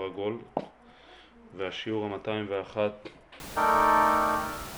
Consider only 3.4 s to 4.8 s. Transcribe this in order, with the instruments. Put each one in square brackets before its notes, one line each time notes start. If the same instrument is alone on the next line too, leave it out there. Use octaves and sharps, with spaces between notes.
[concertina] A3 D#4 A4 A#4 D5 G5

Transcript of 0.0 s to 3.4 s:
עגול, והשיעור ה-201